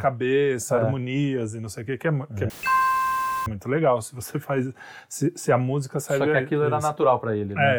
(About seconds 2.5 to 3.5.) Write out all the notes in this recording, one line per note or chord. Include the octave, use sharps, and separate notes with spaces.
C6 G6 C7 E7